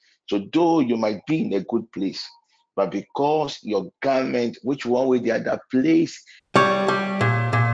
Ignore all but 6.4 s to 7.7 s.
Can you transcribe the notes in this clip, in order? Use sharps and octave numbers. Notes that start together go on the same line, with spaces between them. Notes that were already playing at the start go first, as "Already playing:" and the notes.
G3 C#5
G3
A#2
A#2